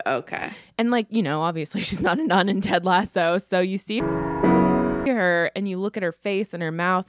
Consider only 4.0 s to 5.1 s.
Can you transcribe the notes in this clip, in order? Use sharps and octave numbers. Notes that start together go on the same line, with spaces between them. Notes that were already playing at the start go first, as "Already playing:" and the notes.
Already playing: F#2 C#3 E3
F#2 C#3 F#3 B3 E4